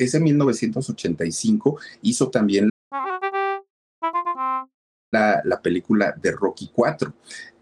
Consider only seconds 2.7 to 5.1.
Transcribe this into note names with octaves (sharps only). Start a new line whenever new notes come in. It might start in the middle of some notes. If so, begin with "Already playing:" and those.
C#4
C4
G4
F#4
G4
G4
E4
F4
F4
C4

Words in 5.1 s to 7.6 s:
la, la película de Rocky 4